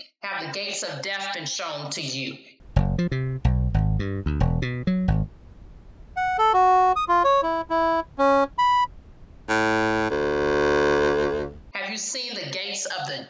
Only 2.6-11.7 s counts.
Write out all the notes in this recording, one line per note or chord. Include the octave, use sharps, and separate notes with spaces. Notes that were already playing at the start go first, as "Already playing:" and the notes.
F#1
F3
C3
B1
G#1
G2
D2
E1
B2
F#3
G#1
F#5
A4
F#4
D#6
F4
C#5
E4
E4
C#4
B5
A2
D2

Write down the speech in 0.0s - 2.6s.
Have the gates of death been shown to you?